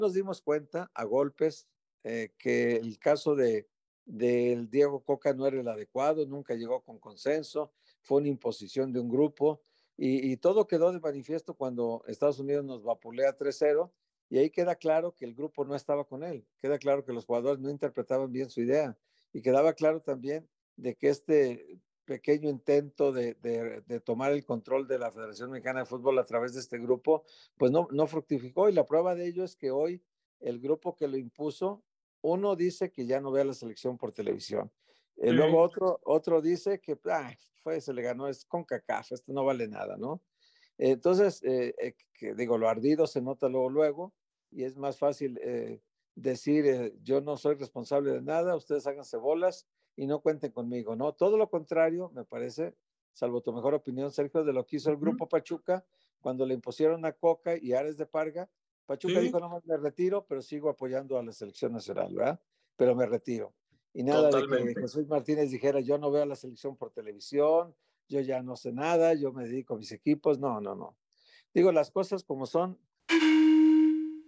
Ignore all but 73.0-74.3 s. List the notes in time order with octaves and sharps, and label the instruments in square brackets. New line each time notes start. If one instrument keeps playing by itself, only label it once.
[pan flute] E4
D#4